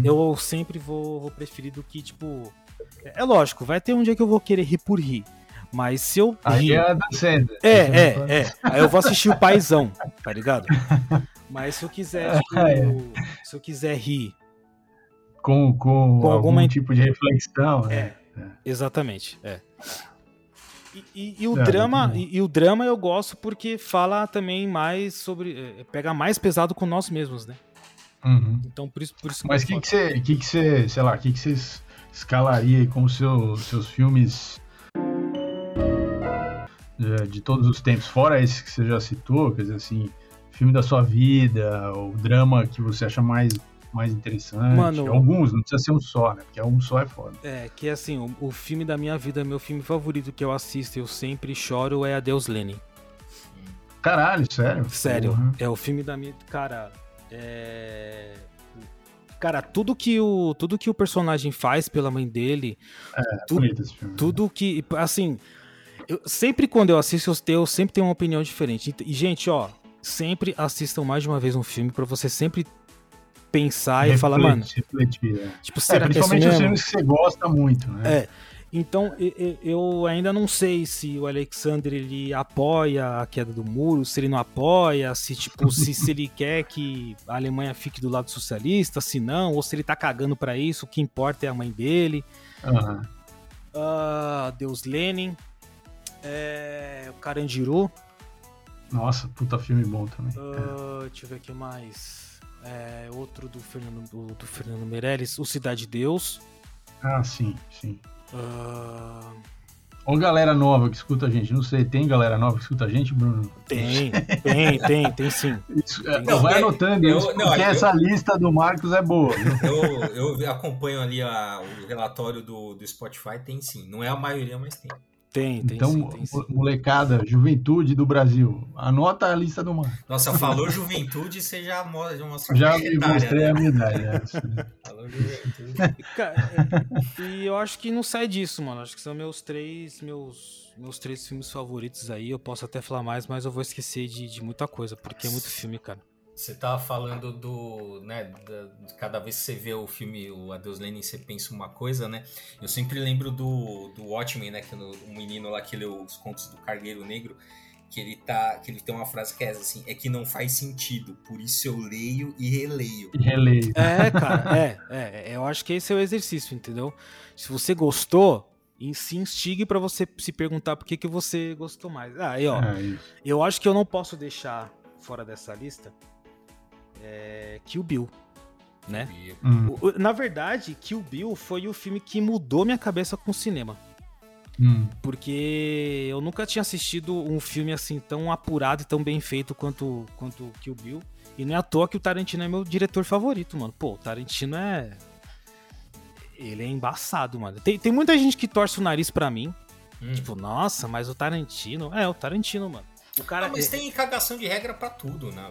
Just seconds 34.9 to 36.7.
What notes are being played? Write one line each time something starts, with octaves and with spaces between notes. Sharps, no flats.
D3 F3 C4
F#3 F#7
D#1 D#3 E4 C#5 D#5
B4 E5 F5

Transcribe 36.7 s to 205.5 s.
de, de todos os tempos, fora esse que você já citou, quer dizer assim, filme da sua vida, o drama que você acha mais mais interessante. Mano- Alguns, não precisa ser um só, né? Porque um só é foda. É, que assim, o, o filme da minha vida, meu filme favorito que eu assisto e eu sempre choro é Adeus Lenin. Caralho, sério? Sério, Porra. é o filme da minha. Cara, é. Cara, tudo que o tudo que o personagem faz pela mãe dele, É tudo, bonito esse filme. tudo que. Assim, eu, sempre quando eu assisto, tenho- eu sempre tenho uma opinião diferente. E, gente, ó, sempre assistam mais de uma vez um filme pra você sempre pensar e falar, mano, Refletir, refletir, é. tipo, É, será que é principalmente os filmes que você gosta muito, né? É. Então, eu ainda não sei se o Alexander ele apoia a queda do muro, se ele não apoia, se tipo, se, se ele quer que a Alemanha fique do lado socialista, se não, ou se ele tá cagando pra isso, o que importa é a mãe dele. Aham. Ah, Deus Lenin, é, o Carandiru, Nossa, puta filme bom também. ah, deixa eu ver o que mais. É, outro do Fernando, do, do Fernando Meirelles, O Cidade de Deus. Ah, sim, sim. Ah, Ou galera nova que escuta a gente, não sei, tem galera nova que escuta a gente, Bruno? tem, tem, tem, tem sim. Isso, é, Não, vai é- anotando eu- isso, não, porque eu- essa lista do Marcos é boa. Eu, eu acompanho ali a- o relatório do, do Spotify, tem sim. Não é a maioria, mas tem. Tem, tem Então, sim, tem sim. mo- molecada, juventude do Brasil, anota a lista do Marcos. Nossa, falou juventude, você já mo- já mostrou Já a me etária, mostrei né? a minha idade. é. Falou juventude. E, é, e eu acho que não sai disso, mano. Acho que são meus três, meus, meus três filmes favoritos aí. Eu posso até falar mais, mas eu vou esquecer de, de muita coisa, porque é muito filme, cara. Você tava falando do, né, da- de cada vez que você vê o filme o Adeus Lenin, você pensa uma coisa, né? Eu sempre lembro do, do Watchmen, né, que no, o menino lá que leu os contos do Cargueiro Negro, que ele tá, que ele tem uma frase que é essa, assim, é que não faz sentido, por isso eu leio e releio. E releio. É, cara, é, é, é, Eu acho que esse é o exercício, entendeu? Se você gostou, se instigue pra você se perguntar por que, que você gostou mais. Ah, aí, ó. É. Eu acho que eu não posso deixar fora dessa lista é, Kill Bill, né? Hum, O- o- Na verdade, Kill Bill foi o filme que mudou minha cabeça com o cinema. hum. Porque eu nunca tinha assistido um filme assim tão apurado e tão bem feito quanto, quanto Kill Bill. E não é à toa que o Tarantino é meu diretor favorito, mano. Pô, o Tarantino é. Ele é embaçado, mano. Tem, tem muita gente que torce o nariz pra mim. hum. Tipo, nossa, mas o Tarantino. É, o Tarantino, mano. O cara. Ah, mas é, tem cagação de regra pra tudo, né?